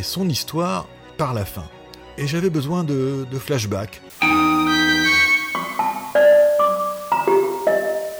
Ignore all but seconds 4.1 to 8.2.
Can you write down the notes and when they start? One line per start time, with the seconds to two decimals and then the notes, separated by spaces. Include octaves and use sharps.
4.22 E2 D#4 G5 D#6
4.69 G6 B6
5.05 C#6
5.55 C#6
5.79 A5
6.15 D5
6.59 D6
7.12 A#5
7.27 G4
7.67 D#5